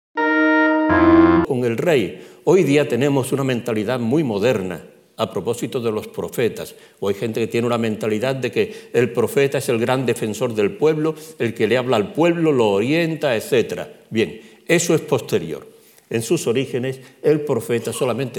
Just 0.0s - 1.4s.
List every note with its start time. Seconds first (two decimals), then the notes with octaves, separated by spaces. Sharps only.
0.17 D#4 A#4
0.89 F2 E4